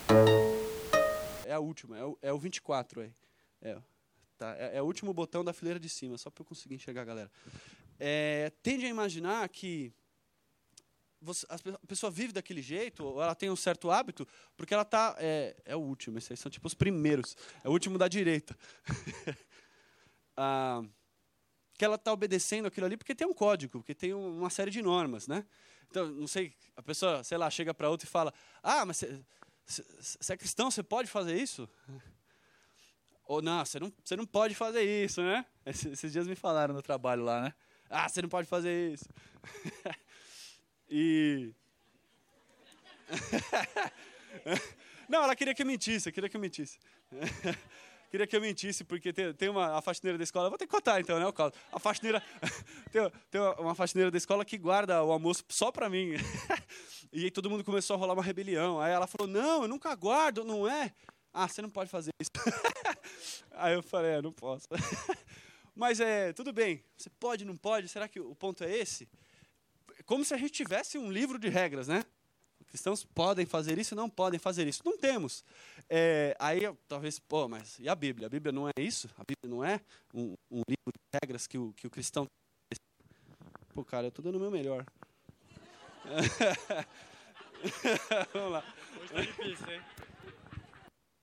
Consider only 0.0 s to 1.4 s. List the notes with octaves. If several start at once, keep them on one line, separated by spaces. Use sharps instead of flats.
A2
A#5
D#5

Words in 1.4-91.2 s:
É a última, é o, é o 24 aí. É, tá, é, é, o último botão da fileira de cima, só para eu conseguir enxergar a galera. É, tende a imaginar que você, a pessoa vive daquele jeito, ou ela tem um certo hábito, porque ela está. É, é o último, esses são tipo os primeiros. É o último da direita. ah, que ela está obedecendo aquilo ali porque tem um código, porque tem uma série de normas, né? Então, não sei, a pessoa, sei lá, chega para outra e fala: Ah, mas você é cristão, você pode fazer isso? Ou não, você não, você não pode fazer isso, né? Esses, esses dias me falaram no trabalho lá, né? Ah, você não pode fazer isso. e. não, ela queria que eu mentisse, queria que eu mentisse. queria que eu mentisse, porque tem, tem uma a faxineira da escola. Vou ter que contar então, né, o caso. A faxineira. tem, tem uma faxineira da escola que guarda o almoço só pra mim. e aí todo mundo começou a rolar uma rebelião. Aí ela falou: Não, eu nunca guardo, não é? Ah, você não pode fazer isso. aí eu falei: É, não posso. Mas é, tudo bem. Você pode, não pode? Será que o ponto é esse? Como se a gente tivesse um livro de regras, né? Cristãos podem fazer isso, não podem fazer isso. Não temos. É, aí talvez, pô, mas e a Bíblia? A Bíblia não é isso? A Bíblia não é um, um livro de regras que o, que o cristão. Pô, cara, eu estou dando o meu melhor. Vamos lá. Hoje tá difícil, hein?